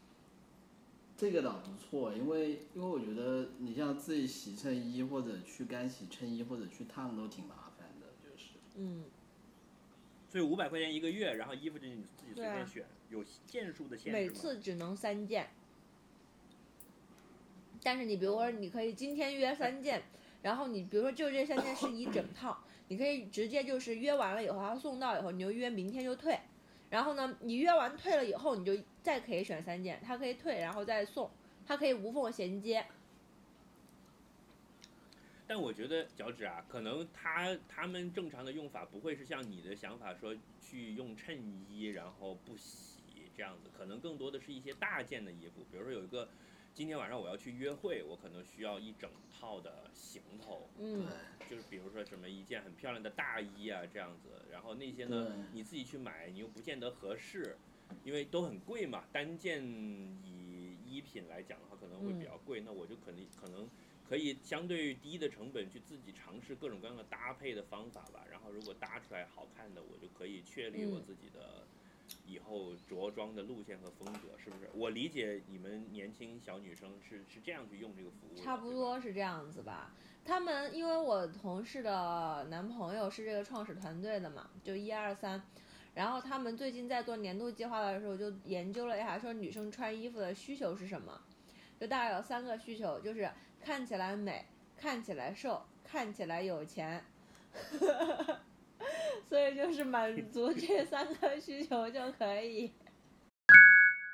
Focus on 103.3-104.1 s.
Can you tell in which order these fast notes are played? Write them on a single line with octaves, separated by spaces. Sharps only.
G#6 F#6 C#7